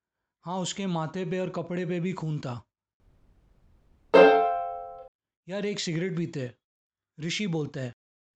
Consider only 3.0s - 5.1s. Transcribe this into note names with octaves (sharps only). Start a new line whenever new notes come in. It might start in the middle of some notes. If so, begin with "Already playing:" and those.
A4 C5 F5 G5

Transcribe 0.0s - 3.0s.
हाँ उसके माथे पे और कपड़े पे भी खून था।